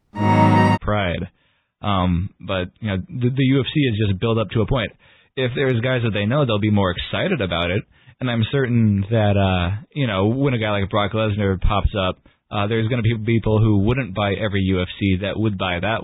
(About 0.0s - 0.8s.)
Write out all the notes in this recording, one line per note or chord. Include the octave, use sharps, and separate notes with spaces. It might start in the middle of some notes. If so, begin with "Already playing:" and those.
G#2 D#3 F#3 B3 D#4 A#5